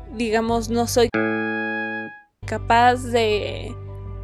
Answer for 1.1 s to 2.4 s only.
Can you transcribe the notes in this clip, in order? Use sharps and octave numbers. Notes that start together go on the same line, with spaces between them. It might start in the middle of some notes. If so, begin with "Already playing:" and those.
A2 G#5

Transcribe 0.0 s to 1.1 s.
digamos, no soy